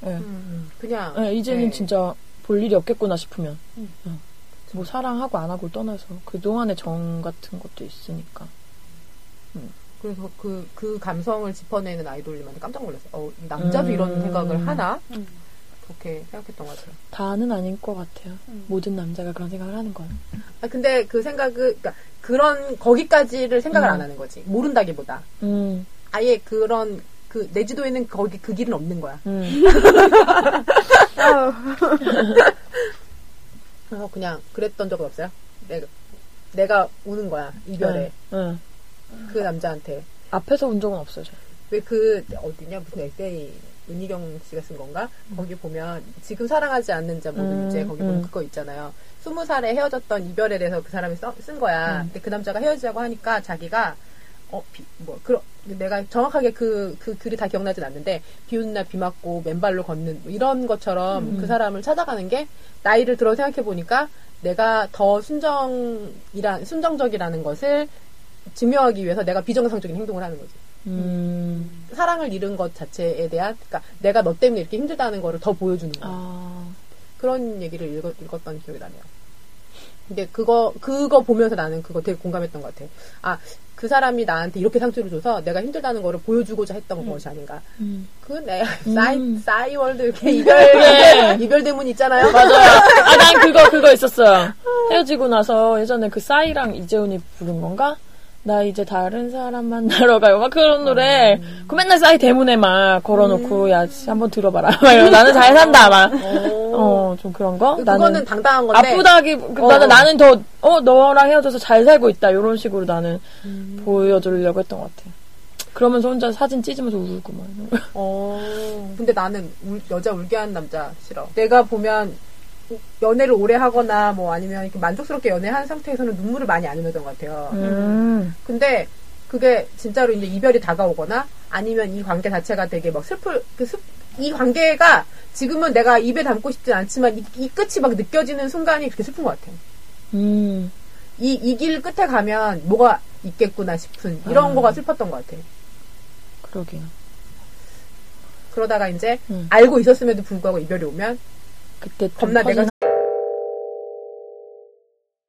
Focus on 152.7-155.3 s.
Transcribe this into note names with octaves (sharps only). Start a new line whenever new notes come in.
G#4 A#4 B4 D5 E5 G5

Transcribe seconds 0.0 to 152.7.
예. 음, 그냥 예, 이제는 네. 진짜 볼 일이 없겠구나 싶으면. 음. 예. 뭐 사랑하고 안 하고를 떠나서 그 동안의 정 같은 것도 있으니까. 그래서 그, 그 감성을 짚어내는 아이돌님한테 깜짝 놀랐어요. 어, 남자도 음. 이런 생각을 하나? 음. 그렇게 생각했던 것 같아요. 다는 아닌 것 같아요. 음. 모든 남자가 그런 생각을 하는 건. 아, 근데 그 생각을, 그러니까 그런, 거기까지를 생각을 음. 안 하는 거지. 모른다기보다. 음, 아예 그런, 그, 내지도에는 거기 그 길은 없는 거야. 음. 그래서 그냥 그랬던 적은 없어요. 내가, 내가 우는 거야. 이별에. 응, 응. 그 남자한테. 앞에서 운 적은 없어요. 왜 그, 어디냐, 무슨 에세이, 은희경 씨가 쓴 건가? 거기 보면, 지금 사랑하지 않는 자 모든 음, 유죄, 거기 보면 음. 그거 있잖아요. 스무 살에 헤어졌던 이별에 대해서 그 사람이 써- 쓴 거야. 음. 근데 그 남자가 헤어지자고 하니까 자기가, 어, 비, 뭐, 그러, 내가 정확하게 그, 그 글이 다 기억나진 않는데, 비 오는 날 비 맞고 맨발로 걷는, 뭐 이런 것처럼 음. 그 사람을 찾아가는 게, 나이를 들어 생각해보니까, 내가 더 순정이란, 순정적이라는 것을 증명하기 위해서 내가 비정상적인 행동을 하는 거지. 음, 사랑을 잃은 것 자체에 대한, 그러니까 내가 너 때문에 이렇게 힘들다는 거를 더 보여주는 거야. 아, 그런 얘기를 읽었, 읽었던 기억이 나네요. 근데 그거, 그거 보면서 나는 그거 되게 공감했던 것 같아. 아, 그 사람이 나한테 이렇게 상처를 줘서 내가 힘들다는 거를 보여주고자 했던 것이 아닌가. 음. 그건 내, 음. 싸이, 싸이 월드 이렇게 이별. 이별, 이별 대문 있잖아요. 맞아요. 아, 난 그거, 그거 있었어요. 헤어지고 나서 예전에 그 싸이랑 이재훈이 부른 건가? 나 이제 다른 사람 만나러 가요. 막 그런 노래. 그 맨날 싸이 대문에 막 걸어놓고, 야, 씨, 한번 들어봐라. 막 이러고 나는 잘 산다. 막. 어, 좀 그런 거? 그거는 당당한 건데. 아프다기, 그 어. 나는, 나는 더, 어, 너랑 헤어져서 잘 살고 있다. 이런 식으로 나는 보여주려고 했던 것 같아. 그러면서 혼자 사진 찢으면서 울고 막. 어. 근데 나는 울- 여자 울게 하는 남자 싫어. 내가 보면 연애를 오래 하거나 뭐 아니면 이렇게 만족스럽게 연애한 상태에서는 눈물을 많이 안 흘렸던 것 같아요. 음. 근데 그게 진짜로 이제 이별이 다가오거나 아니면 이 관계 자체가 되게 막 슬플 그 슬- 이 관계가 지금은 내가 입에 담고 싶진 않지만 이, 이 끝이 막 느껴지는 순간이 그렇게 슬픈 것 같아요. 음. 이 이 길 끝에 가면 뭐가 있겠구나 싶은 이런 아. 거가 슬펐던 것 같아요. 그러게요. 그러다가 이제 음. 알고 있었음에도 불구하고 이별이 오면 그때 좀 겁나 내가 터지나?